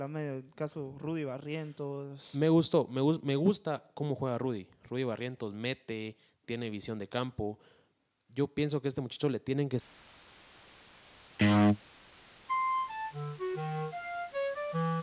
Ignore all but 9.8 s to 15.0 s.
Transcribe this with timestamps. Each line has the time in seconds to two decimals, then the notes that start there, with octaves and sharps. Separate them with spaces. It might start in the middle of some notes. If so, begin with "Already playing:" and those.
11.41 G#2
12.50 C6
12.89 A5
13.13 D3
13.40 F#4
13.56 D#3
13.92 F5
14.34 C#5
14.55 D5
14.72 E3